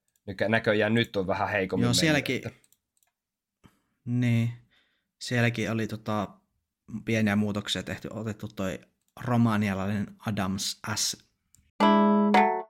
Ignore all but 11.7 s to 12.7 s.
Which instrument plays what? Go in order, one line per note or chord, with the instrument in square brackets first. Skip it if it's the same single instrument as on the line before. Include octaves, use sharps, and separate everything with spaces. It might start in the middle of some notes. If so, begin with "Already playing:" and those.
[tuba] G#3 [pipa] D4 E4
[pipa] F#3 A3